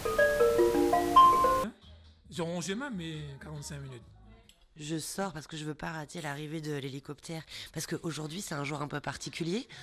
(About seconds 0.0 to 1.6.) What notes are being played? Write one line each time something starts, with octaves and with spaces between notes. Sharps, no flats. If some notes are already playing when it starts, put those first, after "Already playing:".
A4
D5
A#4
F4
D4
F5
C6
G#4
C5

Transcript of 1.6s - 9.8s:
Hein. J'ai rongé même, mais 45 minutes. Je sors parce que je veux pas rater l'arrivée de l'hélicoptère. Parce qu'aujourd'hui, c'est un jour un peu particulier.